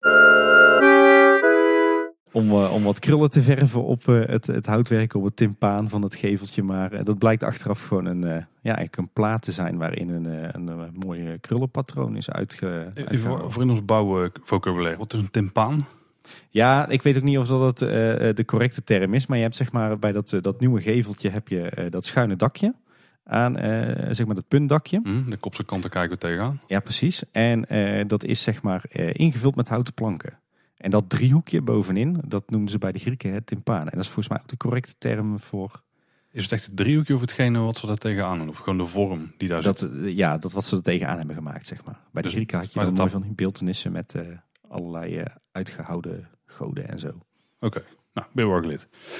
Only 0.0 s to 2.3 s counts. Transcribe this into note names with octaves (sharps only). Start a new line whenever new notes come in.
D2 G#3 A3 C5 E6 F6
C#4 G4
E4 G#4 B4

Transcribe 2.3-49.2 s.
Om, om wat krullen te verven op het, het houtwerk, op het timpaan van het geveltje. Maar dat blijkt achteraf gewoon een, ja, eigenlijk een plaat te zijn waarin een, een, een mooie krullenpatroon is uitge. Voor, voor in ons bouwvocabulaire, wat is een timpaan? Ja, ik weet ook niet of dat de correcte term is. Maar je hebt zeg maar bij dat, dat nieuwe geveltje heb je dat schuine dakje aan uh, zeg maar het puntdakje. Mm, de kopse kanten kijken we tegenaan. Ja, precies. En uh, dat is zeg maar uh, ingevuld met houten planken. En dat driehoekje bovenin, dat noemden ze bij de Grieken het timpaan. En dat is volgens mij ook de correcte term voor... Is het echt het driehoekje of hetgene wat ze daar tegenaan doen? Of gewoon de vorm die daar dat, zit? Ja, dat wat ze er tegenaan hebben gemaakt, zeg maar. Bij dus, de Grieken had je dan mooi van die beeldenissen met allerlei uitgehouden goden en zo. Oké, okay. nou, ben je lid.